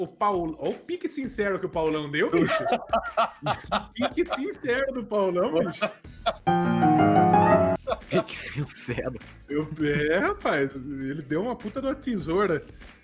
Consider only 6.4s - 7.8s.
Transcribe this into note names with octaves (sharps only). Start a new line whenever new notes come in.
F3 G5
A#2
D#3 F#5
G#2 F5
F3 F#5
G#2 G#5
A5
D#5
F#2 E5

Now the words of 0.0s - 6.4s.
O Paulo. Olha o pique sincero que o Paulão deu, bicho. pique sincero do Paulão, bicho.